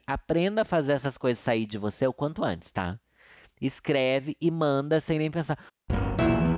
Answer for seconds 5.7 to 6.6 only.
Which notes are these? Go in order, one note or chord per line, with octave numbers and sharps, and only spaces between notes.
D1 G1 F#2
B1 E2 A#2 E4 E5
E3 B3